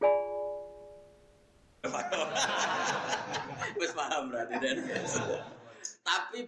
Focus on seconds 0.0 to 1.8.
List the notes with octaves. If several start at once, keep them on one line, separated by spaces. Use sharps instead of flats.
F4 G#4 D5 G#5 B5